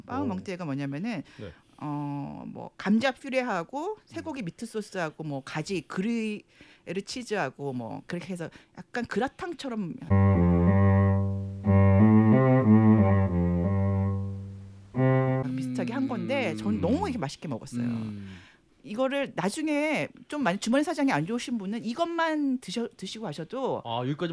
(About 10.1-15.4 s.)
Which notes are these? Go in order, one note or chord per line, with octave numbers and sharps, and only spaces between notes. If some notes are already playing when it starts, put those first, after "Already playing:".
Already playing: G2
F2
G2
G2
A2
C3
A2
G2
F2
G2
C3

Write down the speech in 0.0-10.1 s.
빠우멍띠에가 뭐냐면은 네. 어뭐 감자 퓨레하고 쇠고기 미트 소스하고 뭐 가지 그리에르 치즈하고 뭐 그렇게 해서 약간 그라탕처럼